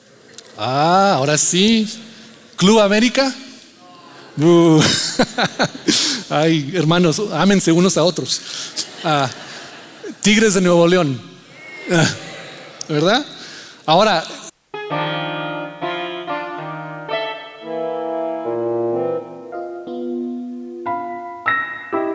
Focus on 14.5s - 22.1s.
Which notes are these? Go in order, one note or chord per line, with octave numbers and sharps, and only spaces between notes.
G#4
D#3 F3 D4
F3 E4 F4
D4 F4
D#3
A4 D5 E5
E3 A#3 E4
A#2
E3 C4
F4 D#5 F5
B3 F4
F5 B5
E6 A#6
E4 G4 D#5 E6